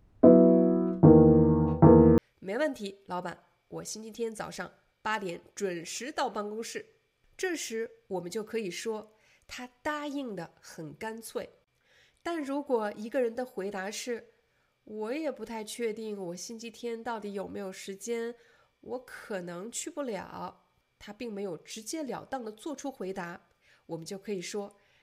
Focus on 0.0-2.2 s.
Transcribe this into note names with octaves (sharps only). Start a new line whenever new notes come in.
F#3 B3 E4
E2 D#3 A#3
E2 D#3 A#3